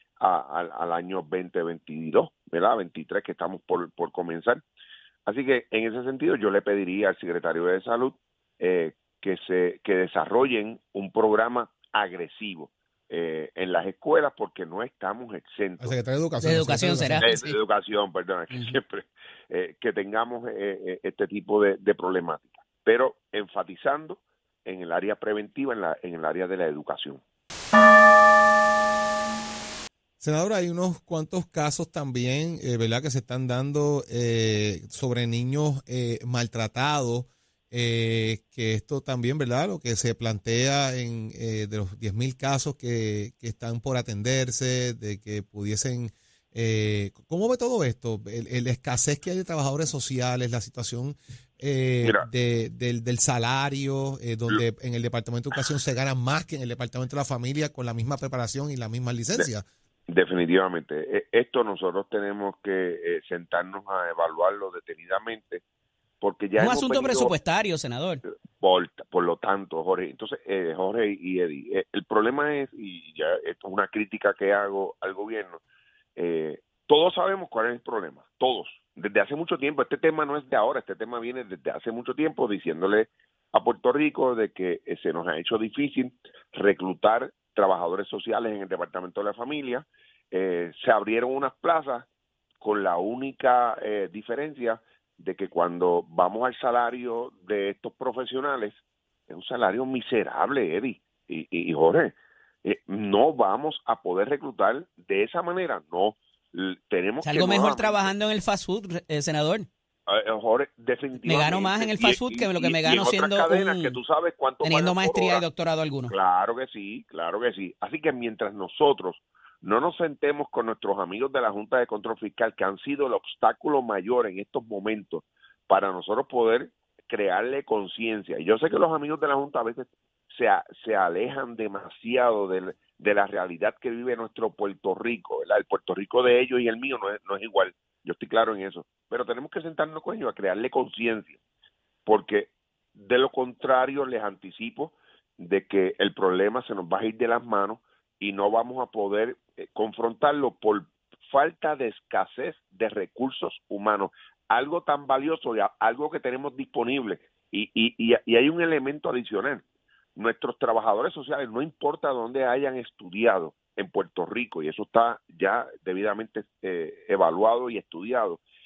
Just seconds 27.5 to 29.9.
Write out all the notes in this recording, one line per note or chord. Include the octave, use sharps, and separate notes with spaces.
A3 D#5 G#5 D6 A6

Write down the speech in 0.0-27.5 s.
al año 2022, ¿verdad? 23 que estamos por, por comenzar. Así que en ese sentido yo le pediría al secretario de Salud eh, que se que desarrollen un programa agresivo eh, en las escuelas porque no estamos exentos. El secretario de Educación. De educación será. De, educación, perdón, que siempre eh, que tengamos este tipo de, de problemáticas, pero enfatizando en el área preventiva, en, la, en el área de la educación.